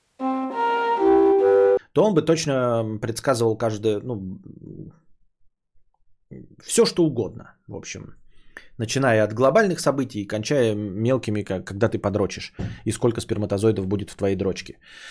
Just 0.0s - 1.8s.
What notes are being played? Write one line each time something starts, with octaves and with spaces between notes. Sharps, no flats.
C4
A#4
E4 G4
G4 B4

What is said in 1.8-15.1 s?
то он бы точно предсказывал каждое, ну, все что угодно, в общем. Начиная от глобальных событий и кончая мелкими, как, когда ты подрочишь, и сколько сперматозоидов будет в твоей дрочке.